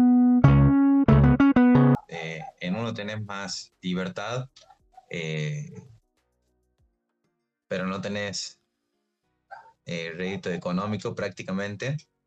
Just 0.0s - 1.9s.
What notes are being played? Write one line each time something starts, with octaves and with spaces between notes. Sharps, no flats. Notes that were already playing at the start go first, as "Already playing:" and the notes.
Already playing: B3
C#2 C#3 C#4
C#2 C#3 A3
B3
C#4
B3
C#3